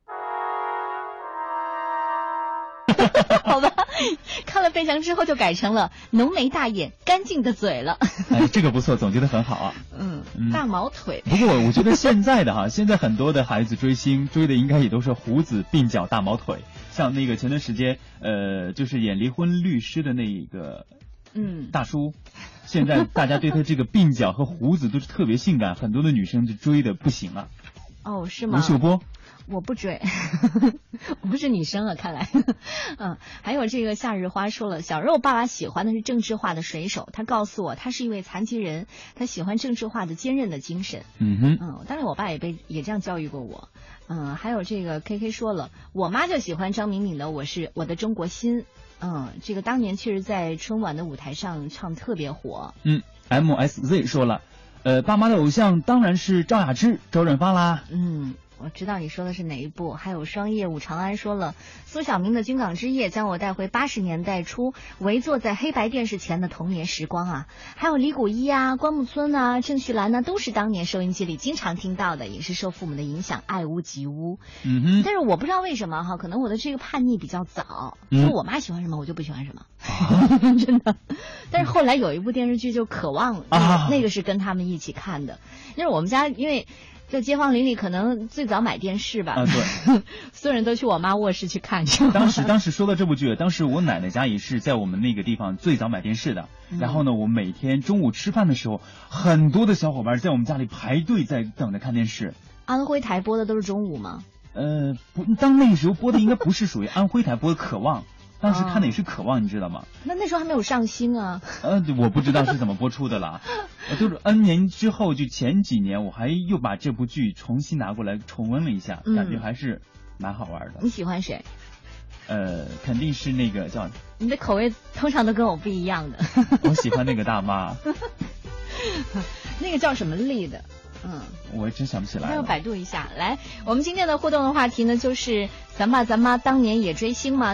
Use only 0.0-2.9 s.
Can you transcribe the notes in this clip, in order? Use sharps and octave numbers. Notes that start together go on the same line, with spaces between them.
E4 F#4 G#4 A#4 C#5 F5
D#4 E4 C5 D5 A#5